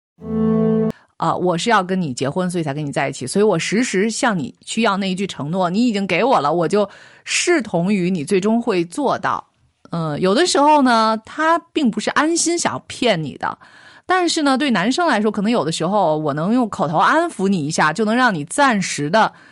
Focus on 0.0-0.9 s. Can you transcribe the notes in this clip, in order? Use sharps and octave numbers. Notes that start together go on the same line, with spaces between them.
E2 A3